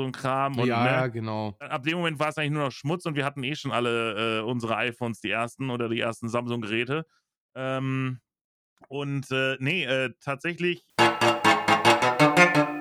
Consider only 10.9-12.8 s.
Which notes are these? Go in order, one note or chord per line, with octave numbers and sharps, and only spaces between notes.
A2
A2
G#2
G#2
A2
B2
D3
F3
D3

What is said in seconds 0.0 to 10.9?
ein Kram. Und, ja, ne, ja, genau. ab dem Moment war es eigentlich nur noch Schmutz und wir hatten eh schon alle äh, unsere iPhones, die ersten oder die ersten Samsung-Geräte. Ähm, und äh, nee, äh, tatsächlich,